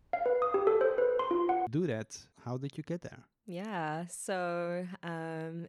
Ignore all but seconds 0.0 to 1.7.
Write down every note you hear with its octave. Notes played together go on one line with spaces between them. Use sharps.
F5
B4
D#6
G4
A4
C5
B4
C6
F4
F#5